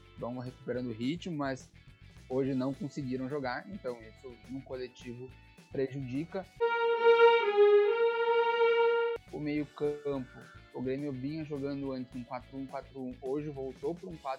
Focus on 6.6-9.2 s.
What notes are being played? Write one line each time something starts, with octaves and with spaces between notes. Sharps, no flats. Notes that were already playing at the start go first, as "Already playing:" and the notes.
Already playing: A#4
A#4
G#4
A#4